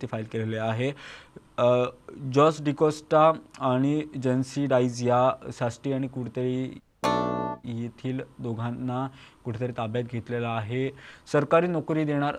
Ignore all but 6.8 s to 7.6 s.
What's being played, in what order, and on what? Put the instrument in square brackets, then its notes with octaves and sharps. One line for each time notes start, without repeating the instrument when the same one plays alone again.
[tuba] B1 [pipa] A3 D4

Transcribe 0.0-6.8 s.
ती फाईल केलेली आहे. जॉस डिकोस्टा आणि जन्सी डाईज या साष्टी आणि कुडतरी